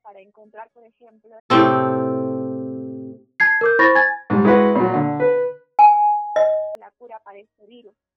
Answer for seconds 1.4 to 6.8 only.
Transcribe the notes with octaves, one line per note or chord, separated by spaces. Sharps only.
A2 C3 C4 A4
A5 G#6 C7
A#4 D6 G6
E4 C5 B5 C#6 A6 A#6
G#5 G#6 A6
G#2 G3
G#3 E4 F#4 B4 F#5
A#2 F#3
D3
B4
G#5
D#5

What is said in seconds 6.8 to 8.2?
la cura para este virus?